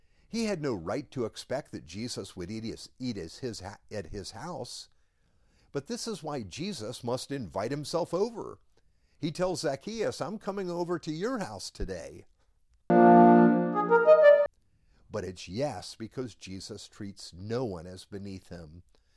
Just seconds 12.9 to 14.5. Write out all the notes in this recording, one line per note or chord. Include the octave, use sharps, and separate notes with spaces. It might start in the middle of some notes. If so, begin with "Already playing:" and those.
Already playing: F3 A#3 D4
G#4
A#4
D#5
D5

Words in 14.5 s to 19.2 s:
But it's yes because Jesus treats no one as beneath him.